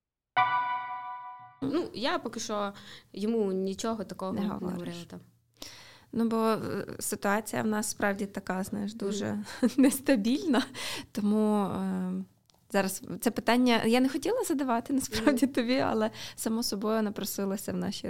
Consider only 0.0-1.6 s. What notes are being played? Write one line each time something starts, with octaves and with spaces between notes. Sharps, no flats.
F#5 B5 D6